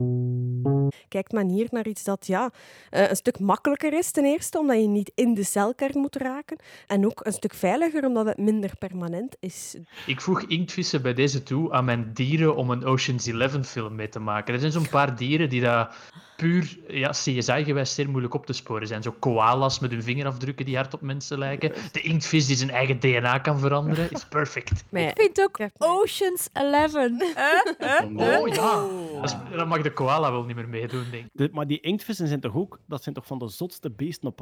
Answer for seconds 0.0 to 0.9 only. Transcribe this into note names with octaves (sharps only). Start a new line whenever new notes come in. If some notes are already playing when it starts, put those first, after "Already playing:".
Already playing: B2
C#3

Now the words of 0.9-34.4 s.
kijkt men hier naar iets dat ja, eh, een stuk makkelijker is ten eerste, omdat je niet in de celkern moet raken, en ook een stuk veiliger, omdat het minder permanent is. Ik voeg inktvissen bij deze toe aan mijn dieren om een Ocean's Eleven film mee te maken. Er zijn zo'n paar dieren die dat puur ja, CSI-gewijs zeer moeilijk op te sporen zijn. Zo koalas met hun vingerafdrukken die hard op mensen lijken. De inktvis die zijn eigen DNA kan veranderen. Is perfect. Ik vind ook Ocean's Eleven. Oh ja, Dat is- dan mag de koala wel niet meer meedoen, denk ik. De- maar die inktvissen zijn toch ook, dat zijn toch van de zotste beesten op